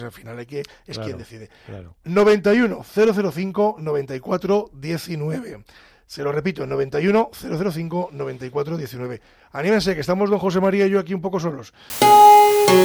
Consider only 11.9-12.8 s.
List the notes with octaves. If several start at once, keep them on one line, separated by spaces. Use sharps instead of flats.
G#4
F#3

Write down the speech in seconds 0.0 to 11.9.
Al final hay que, es Claro, quien decide. Claro. 91 005 94 19. Se lo repito, 91 005 94 19. Anímense, que estamos don José María y yo aquí un poco solos,